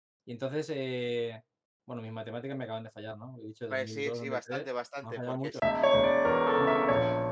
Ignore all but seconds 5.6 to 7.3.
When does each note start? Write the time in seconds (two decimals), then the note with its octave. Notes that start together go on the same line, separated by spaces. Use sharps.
5.62 E1 E5
5.83 C#5
5.94 E1
6.04 D5
6.25 E2 A#4
6.47 A4
6.57 C#3
6.67 E5
6.88 A#1 C#5